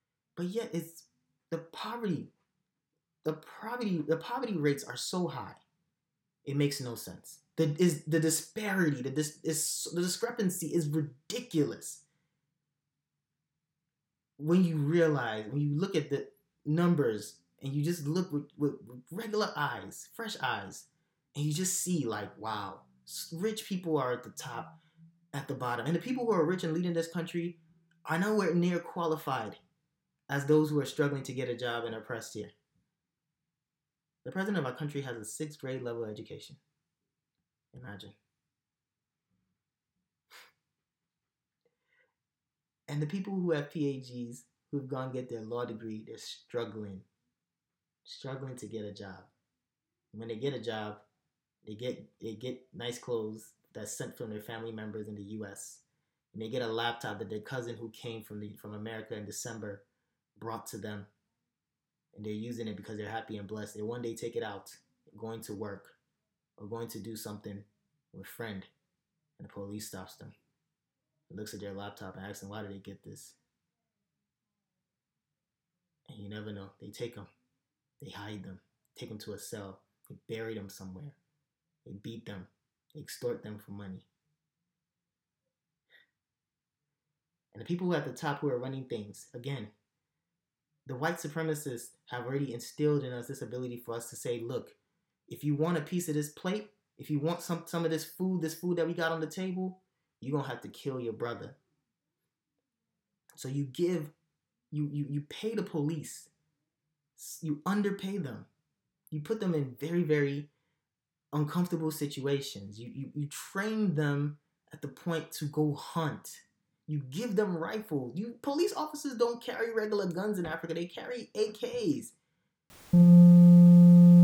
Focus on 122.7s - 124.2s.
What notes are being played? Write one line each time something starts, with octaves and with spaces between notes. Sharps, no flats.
F3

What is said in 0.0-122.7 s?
But yet it's the poverty the poverty the poverty rates are so high. It makes no sense. The is the disparity, the dis, is the discrepancy is ridiculous. When you realize, when you look at the numbers and you just look with, with regular eyes, fresh eyes, And you just see, like, wow, rich people are at the top, at the bottom. And the people who are rich and leading this country are nowhere near qualified as those who are struggling to get a job and oppressed here. The president of our country has a sixth grade level education. Imagine. And the people who have PhDs, who've gone get their law degree, they're struggling, struggling to get a job. When they get a job, they get they get nice clothes that's sent from their family members in the U.S. And they get a laptop that their cousin who came from the from America in December brought to them, and they're using it because they're happy and blessed. They one day take it out, going to work, or going to do something with a friend, and the police stops them looks at their laptop and asks them, why did they get this? And you never know. They take them, they hide them, take them to a cell, they bury them somewhere, they beat them, they extort them for money. And the people who are at the top who are running things, again, the white supremacists have already instilled in us this ability for us to say, look, if you want a piece of this plate, if you want some, some of this food, this food that we got on the table, you're gonna have to kill your brother. So you give, you you you pay the police, you underpay them, you put them in very very uncomfortable situations. You you you train them at the point to go hunt. You give them rifles. You police officers don't carry regular guns in Africa. They carry AKs,